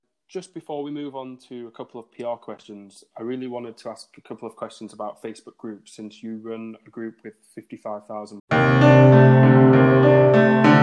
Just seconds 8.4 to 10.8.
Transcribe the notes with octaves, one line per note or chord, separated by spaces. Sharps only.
D#2 C3
D4
A3
D3
D#2
D4
A3
D3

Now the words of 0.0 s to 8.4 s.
just before we move on to a couple of PR questions, I really wanted to ask a couple of questions about Facebook groups since you run a group with 55,000